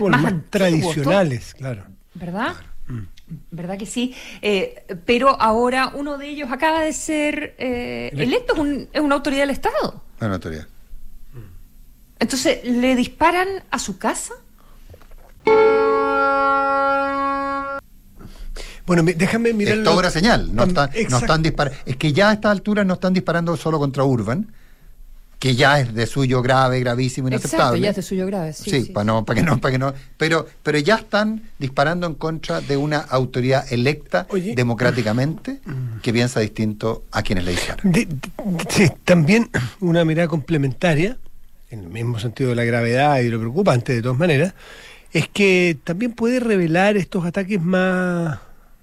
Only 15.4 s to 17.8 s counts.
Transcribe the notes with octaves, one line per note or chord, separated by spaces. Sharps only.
C#4 A4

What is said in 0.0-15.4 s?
antiguos, tradicionales, claro. ¿verdad? ¿Verdad que sí? Eh, pero ahora uno de ellos acaba de ser eh, electo, es, un- es una autoridad del Estado. Una autoridad. Entonces, ¿le disparan a su casa?